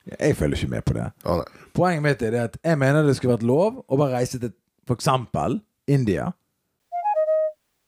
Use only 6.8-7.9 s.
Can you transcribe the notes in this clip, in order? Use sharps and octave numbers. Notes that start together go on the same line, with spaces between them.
F5
G#5
D#5
D#5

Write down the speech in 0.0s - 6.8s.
Jeg følger ikke med på det. Å nei. Poenget mitt er det at jeg mener det skulle vært lov å bare reise til f.eks. India.